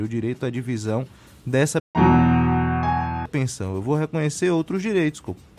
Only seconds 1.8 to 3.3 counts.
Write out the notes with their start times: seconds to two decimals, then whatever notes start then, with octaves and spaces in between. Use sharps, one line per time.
1.95 E2 B2 F#3 A#5
2.83 G#5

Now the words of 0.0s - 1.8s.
o direito à divisão dessa